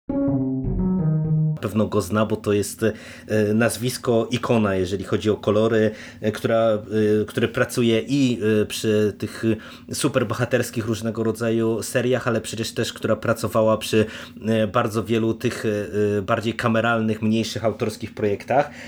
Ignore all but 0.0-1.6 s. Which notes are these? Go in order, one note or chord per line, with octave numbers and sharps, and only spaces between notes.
C#4
C3
F#1
F#3
D#3
D#3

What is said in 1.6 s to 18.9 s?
pewno go zna, bo to jest e, nazwisko ikona, jeżeli chodzi o kolory, e, która, który pracuje i przy tych superbohaterskich różnego rodzaju seriach, ale przecież też, która pracowała przy bardzo wielu tych bardziej kameralnych, mniejszych autorskich projektach,